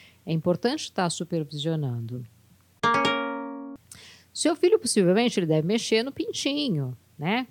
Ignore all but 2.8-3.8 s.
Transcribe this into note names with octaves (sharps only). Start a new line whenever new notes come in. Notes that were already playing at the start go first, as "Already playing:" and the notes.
A#3
C#4
A#4